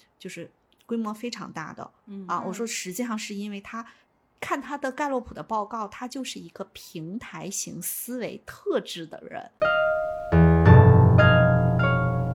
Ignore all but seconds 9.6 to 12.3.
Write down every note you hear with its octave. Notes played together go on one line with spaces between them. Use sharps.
D#5 F5
E2
F1 G2 B2 A5
D#5 F5 G#6
C#5 F5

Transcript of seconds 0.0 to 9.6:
就是规模非常大的嗯啊。我说，实际上是因为他看他的盖洛普的报告，他就是一个平台型思维特质的人。